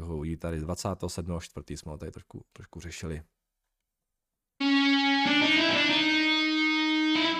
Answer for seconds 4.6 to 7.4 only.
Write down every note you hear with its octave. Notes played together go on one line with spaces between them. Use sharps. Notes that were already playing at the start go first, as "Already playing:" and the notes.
Already playing: C#4
D4
D#4
E4
C#4
D4
D#4
E4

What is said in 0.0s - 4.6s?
ho jí tady 27.4. jsme ho tady trošku, trošku řešili.